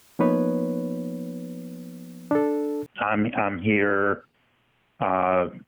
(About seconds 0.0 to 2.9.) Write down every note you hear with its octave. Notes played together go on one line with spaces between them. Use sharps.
F3 A#3 B3 D#4 B4 C#5
D4 A4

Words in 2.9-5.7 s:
I'm I'm here. Uh,